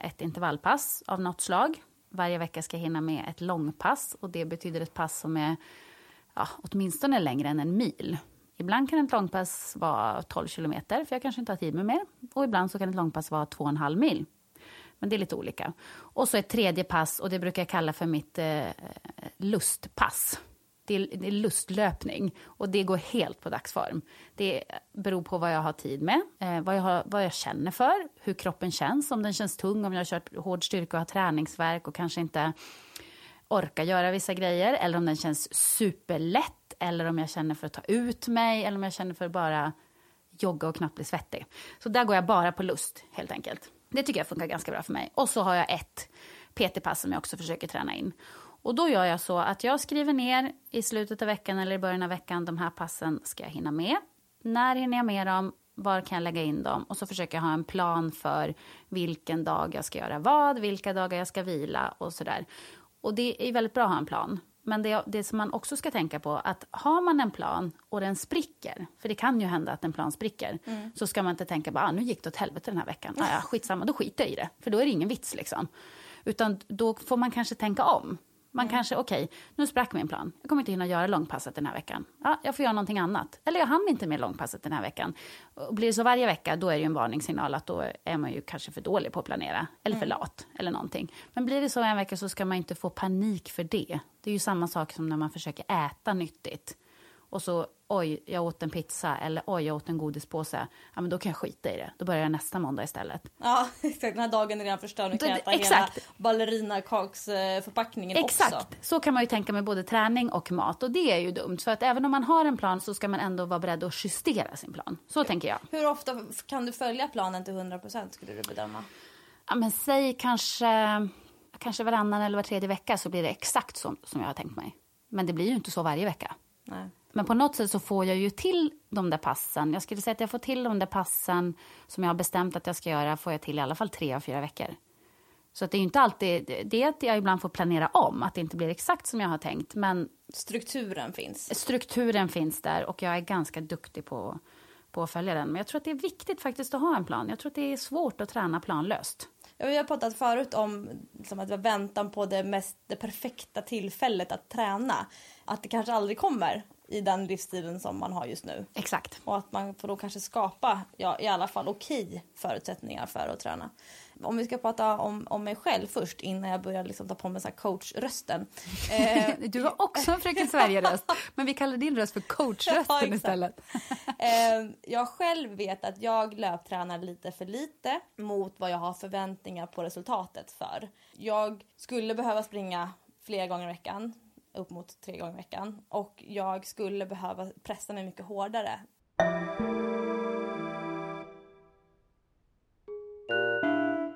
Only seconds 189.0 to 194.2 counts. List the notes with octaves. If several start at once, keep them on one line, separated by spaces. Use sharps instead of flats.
F3 G3 E4 E5 D6
A3 A#4
E3
G#4
A#2 G4 F#6 F7
D4 E4 F5